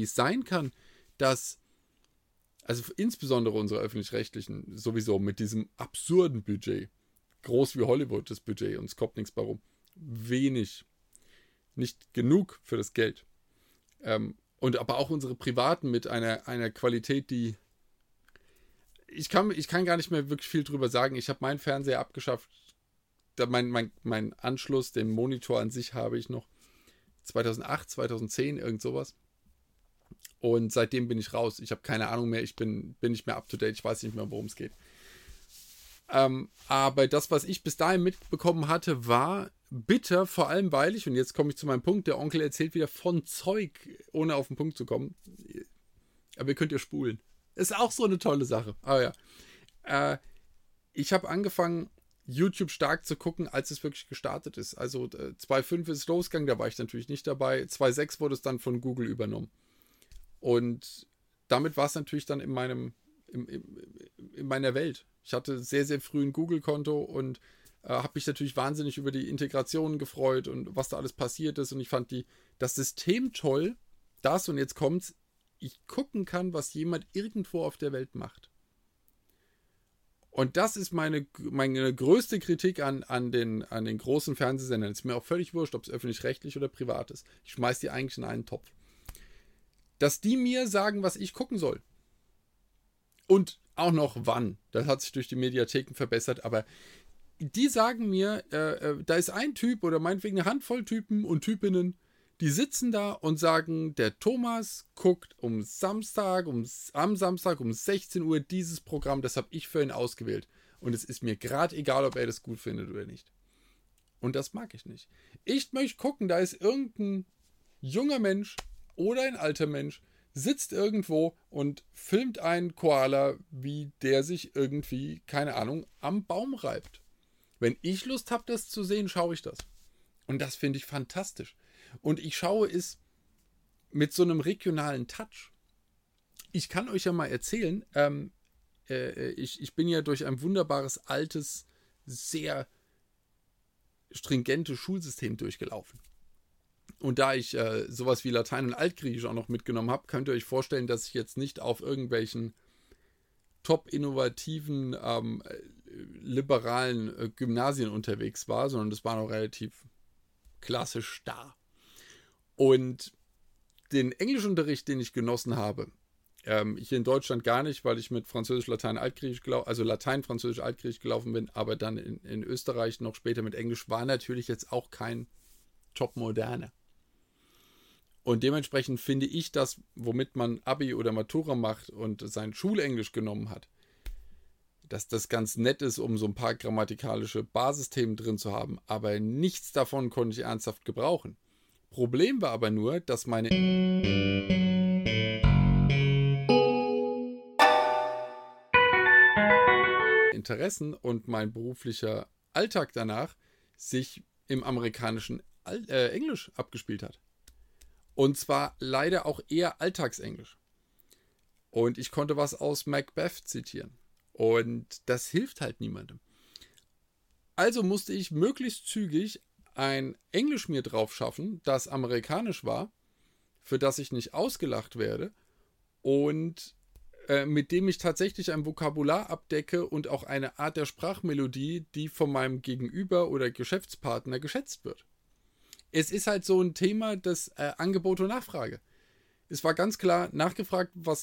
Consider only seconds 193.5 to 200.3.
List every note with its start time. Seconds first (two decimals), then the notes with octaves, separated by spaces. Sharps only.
193.51 F#3
194.03 G2
194.50 F#3
195.06 A2
195.43 F#1
195.89 C#3
196.49 B3 G#4
197.59 B2 D#4 G4 A5
198.74 B4
198.93 F#4
199.06 A5
199.37 G#3
199.50 B4
199.68 F#4
199.84 F#4
200.00 A4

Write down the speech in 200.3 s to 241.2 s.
Interessen und mein beruflicher Alltag danach sich im amerikanischen äh, Englisch abgespielt hat. Und zwar leider auch eher Alltagsenglisch. Und ich konnte was aus Macbeth zitieren. Und das hilft halt niemandem. Also musste ich möglichst zügig ein Englisch mir drauf schaffen, das amerikanisch war, für das ich nicht ausgelacht werde und äh, mit dem ich tatsächlich ein Vokabular abdecke und auch eine Art der Sprachmelodie, die von meinem Gegenüber oder Geschäftspartner geschätzt wird. Es ist halt so ein Thema des äh, Angebot und Nachfrage. Es war ganz klar nachgefragt, was